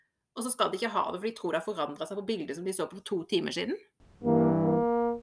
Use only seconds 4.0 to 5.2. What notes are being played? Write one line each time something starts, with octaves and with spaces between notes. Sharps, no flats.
G2 E3 G3 A#3
A#3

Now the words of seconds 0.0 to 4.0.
og så skal de ikke ha det, for de tror det har forandra seg på bildet som de så på for to timer siden.